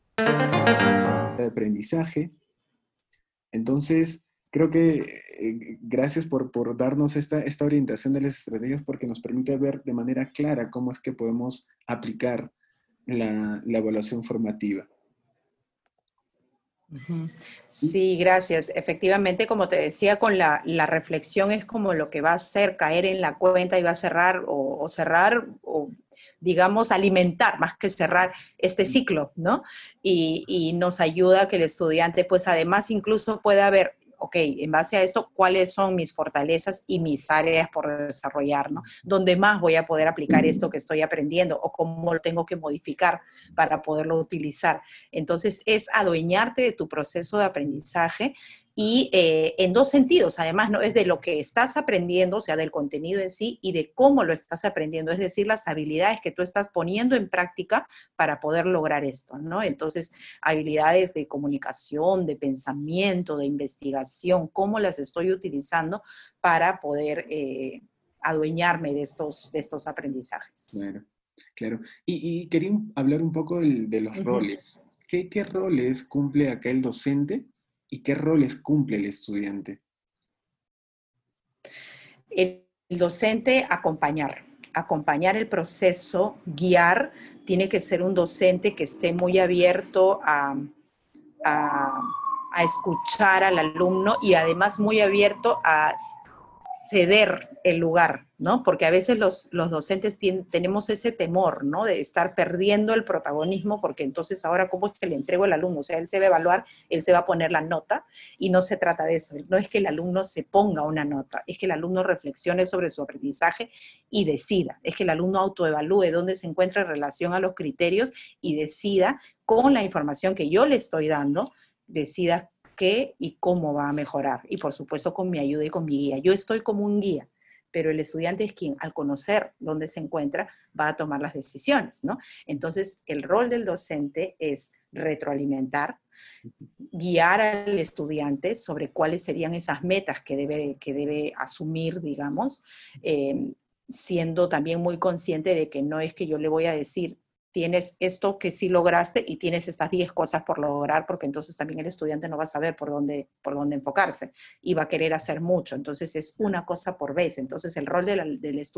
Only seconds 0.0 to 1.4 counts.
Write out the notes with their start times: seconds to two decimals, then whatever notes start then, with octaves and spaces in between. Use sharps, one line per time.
0.18 A3
0.26 D3 A#3
0.40 C4
0.52 A1 F4
0.67 A#3
0.80 G2 A#3
1.05 A1